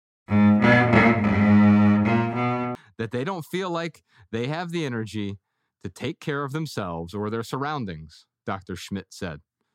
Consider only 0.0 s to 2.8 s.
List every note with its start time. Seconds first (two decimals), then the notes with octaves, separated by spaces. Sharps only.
0.28 G#2
0.58 B2
0.86 A#2
1.16 G#2
2.05 A#2
2.34 B2